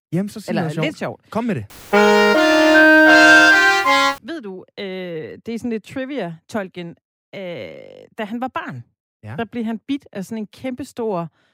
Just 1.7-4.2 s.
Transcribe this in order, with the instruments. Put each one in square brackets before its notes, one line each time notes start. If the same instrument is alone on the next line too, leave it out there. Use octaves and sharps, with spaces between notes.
[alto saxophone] G#3 [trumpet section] A#4
[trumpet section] D4 F4 [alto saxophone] D#4
[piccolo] G6
[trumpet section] A4 C5 F5
F4 G4
[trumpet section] C#4 [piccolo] C6